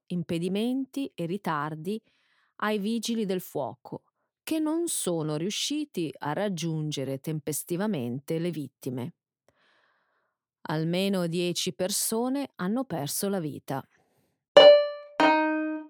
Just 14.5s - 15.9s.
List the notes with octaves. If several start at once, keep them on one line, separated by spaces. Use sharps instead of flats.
D5
D#4